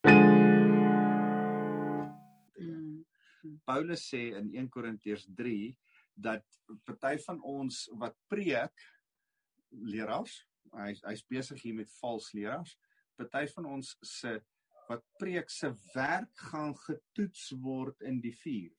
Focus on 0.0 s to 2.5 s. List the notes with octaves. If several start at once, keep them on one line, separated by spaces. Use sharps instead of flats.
D3 F3 G#3 A6 D#7